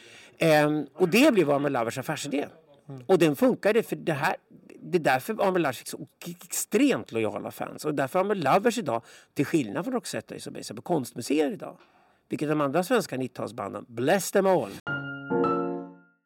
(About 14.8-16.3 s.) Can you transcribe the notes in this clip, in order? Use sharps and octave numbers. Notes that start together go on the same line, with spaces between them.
C#3 F6
F3 A#3 C#4
E6